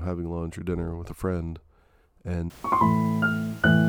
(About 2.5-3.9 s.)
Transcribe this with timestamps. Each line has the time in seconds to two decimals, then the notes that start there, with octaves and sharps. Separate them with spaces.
2.64 C#6
2.72 C6
2.81 A2 E3 B5
3.22 F6
3.64 A2 E3 F#6